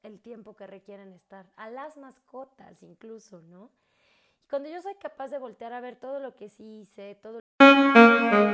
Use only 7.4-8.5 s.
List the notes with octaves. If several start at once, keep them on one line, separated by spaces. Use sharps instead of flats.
C#4
A#3
G#3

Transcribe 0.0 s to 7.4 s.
el tiempo que requieren estar, a las mascotas incluso, ¿no? Y cuando yo soy capaz de voltear a ver todo lo que sí hice, todo